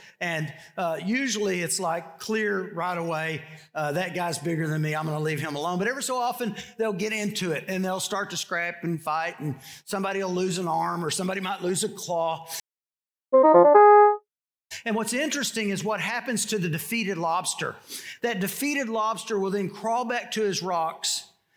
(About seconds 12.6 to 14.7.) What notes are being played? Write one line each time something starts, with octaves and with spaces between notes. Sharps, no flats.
C4
D#4
F3
D4
G#4